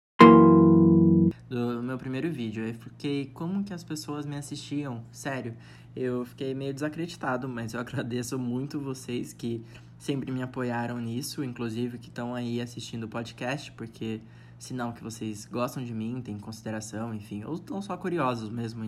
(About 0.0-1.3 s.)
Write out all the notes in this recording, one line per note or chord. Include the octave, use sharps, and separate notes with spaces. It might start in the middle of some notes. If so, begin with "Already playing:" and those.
F#2 E3 A#3 C6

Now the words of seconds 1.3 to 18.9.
do meu primeiro vídeo. Eu fiquei, como que as pessoas me assistiam? Sério, eu fiquei meio desacreditado, mas eu agradeço muito vocês que sempre me apoiaram nisso, inclusive que estão aí assistindo o podcast, porque sinal que vocês gostam de mim, têm consideração, enfim, ou estão só curiosos mesmo e